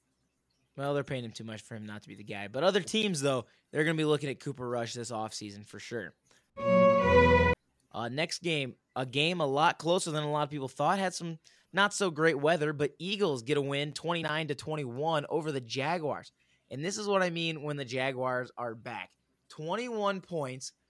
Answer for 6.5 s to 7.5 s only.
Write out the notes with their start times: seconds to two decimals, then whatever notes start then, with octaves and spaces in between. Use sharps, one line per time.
6.60 A#2 F#3 C#5
7.03 E2 B2 F#3 B4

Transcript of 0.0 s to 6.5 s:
Well, they're paying him too much for him not to be the guy. But other teams, though, they're going to be looking at Cooper Rush this offseason for sure.